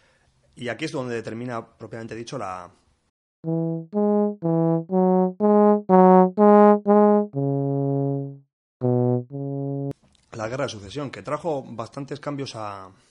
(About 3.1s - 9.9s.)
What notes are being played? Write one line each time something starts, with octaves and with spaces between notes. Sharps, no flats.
E3
G#3
E3
F#3
G#3
F#3
G#3
G#3
C#3
B2
C#3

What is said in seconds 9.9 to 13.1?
la guerra de sucesión, que trajo bastantes cambios a